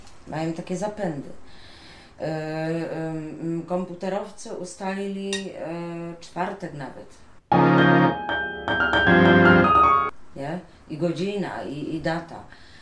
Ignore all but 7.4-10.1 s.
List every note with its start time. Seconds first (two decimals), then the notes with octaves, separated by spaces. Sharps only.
7.52 C#3 F3 A#3 D#4 G#5
7.78 G6
8.29 G6
8.68 G6
8.80 F6
8.93 G6
9.07 G2 F3 C4 G#6
9.25 G6
9.45 F6
9.64 D#6
9.75 D#6
9.83 C#6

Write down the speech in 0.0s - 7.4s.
Mają takie zapędy. E, Komputerowcy ustalili e, czwartek nawet,